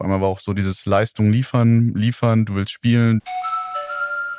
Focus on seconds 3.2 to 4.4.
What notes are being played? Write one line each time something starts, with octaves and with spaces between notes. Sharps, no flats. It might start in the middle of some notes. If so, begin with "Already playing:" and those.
F#5
E6
D5
F6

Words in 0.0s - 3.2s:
einmal war auch so dieses Leistung liefern, liefern, du willst spielen,